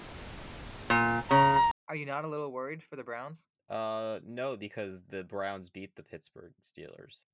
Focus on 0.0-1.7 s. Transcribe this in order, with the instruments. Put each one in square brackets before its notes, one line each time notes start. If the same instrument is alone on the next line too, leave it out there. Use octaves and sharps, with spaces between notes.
[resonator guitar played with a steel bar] A#2
[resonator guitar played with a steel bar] C#3 [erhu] A#5